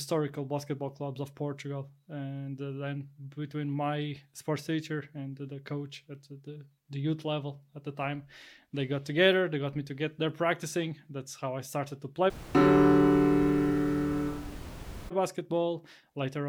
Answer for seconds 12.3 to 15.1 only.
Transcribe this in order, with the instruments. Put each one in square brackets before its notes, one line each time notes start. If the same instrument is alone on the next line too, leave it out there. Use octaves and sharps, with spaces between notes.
[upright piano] D3 F#3 G3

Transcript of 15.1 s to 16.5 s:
basketball. Later